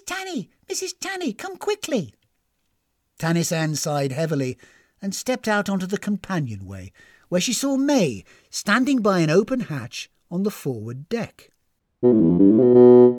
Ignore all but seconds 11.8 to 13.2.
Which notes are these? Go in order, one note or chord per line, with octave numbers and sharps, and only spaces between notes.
B2
A2
E2
F2
G2
A2
C3
B2
B2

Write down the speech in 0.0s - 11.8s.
Tanny! Mrs. Tanny, come quickly! Tanisan sighed heavily and stepped out onto the companionway, where she saw May standing by an open hatch on the forward deck.